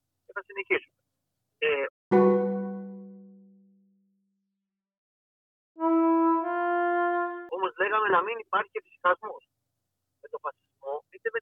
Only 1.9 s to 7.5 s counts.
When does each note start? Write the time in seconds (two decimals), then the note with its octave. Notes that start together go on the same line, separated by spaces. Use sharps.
2.11 G3 F#4 B4
5.78 E4
6.41 F4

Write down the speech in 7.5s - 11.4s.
Όμω λέγαμε να μην υπάρχει φυσικασμό. Με το φασισμό, είτε με